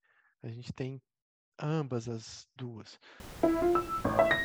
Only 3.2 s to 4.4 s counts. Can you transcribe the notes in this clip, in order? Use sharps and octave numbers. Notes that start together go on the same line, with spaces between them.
E4
F4
E6
A1
E5
A#6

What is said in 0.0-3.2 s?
A gente tem ambas as duas.